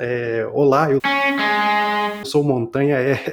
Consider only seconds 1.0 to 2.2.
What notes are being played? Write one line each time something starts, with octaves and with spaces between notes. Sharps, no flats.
C#4
G#3